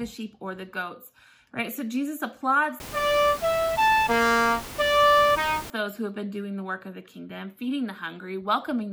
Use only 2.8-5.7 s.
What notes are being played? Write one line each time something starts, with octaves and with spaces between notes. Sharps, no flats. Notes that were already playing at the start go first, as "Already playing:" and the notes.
D5
E5
A5
A#3
D5
D#4